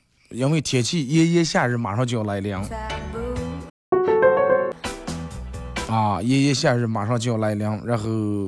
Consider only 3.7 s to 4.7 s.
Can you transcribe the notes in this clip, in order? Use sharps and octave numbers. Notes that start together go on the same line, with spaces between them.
F#4
A4
C5
C#5
C5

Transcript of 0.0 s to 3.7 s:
因为天气炎炎夏日马上就要来临